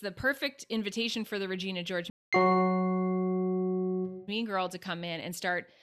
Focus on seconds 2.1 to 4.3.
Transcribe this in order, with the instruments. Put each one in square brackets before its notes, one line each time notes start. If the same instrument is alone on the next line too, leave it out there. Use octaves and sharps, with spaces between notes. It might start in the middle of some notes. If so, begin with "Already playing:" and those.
[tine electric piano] F#3 F#4 C7